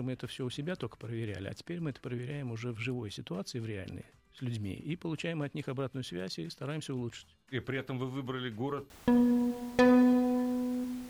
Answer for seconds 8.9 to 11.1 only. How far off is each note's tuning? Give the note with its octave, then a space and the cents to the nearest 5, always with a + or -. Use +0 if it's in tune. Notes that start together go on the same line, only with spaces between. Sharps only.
B3 -30
B3 +15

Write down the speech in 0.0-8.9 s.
мы это все у себя только проверяли, а теперь мы это проверяем уже в живой ситуации, в реальной с людьми и получаем от них обратную связь и стараемся улучшить. И при этом вы выбрали город